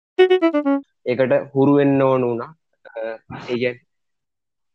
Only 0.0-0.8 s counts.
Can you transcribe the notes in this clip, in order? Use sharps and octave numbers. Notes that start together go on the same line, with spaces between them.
F#4
F#4
E4
D4
C#4